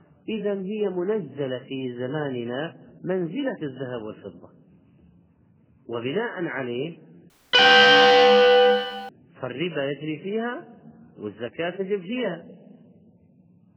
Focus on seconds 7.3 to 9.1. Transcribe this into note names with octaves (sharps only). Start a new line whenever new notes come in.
B4 G5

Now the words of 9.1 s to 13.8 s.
فالربا يجري فيها والزكاة تجب فيها.